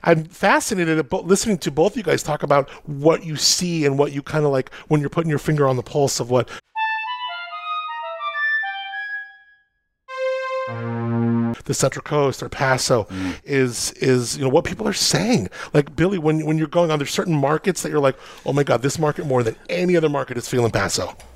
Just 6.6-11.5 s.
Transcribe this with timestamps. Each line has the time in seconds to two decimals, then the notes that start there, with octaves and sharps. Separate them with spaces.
6.75 A5
7.06 B5
7.28 F5
7.51 D#6
7.63 D#6
7.88 A#5
8.02 E5
8.19 D6
8.34 A6
8.63 G5
8.92 G#6
10.08 C5
10.67 A#2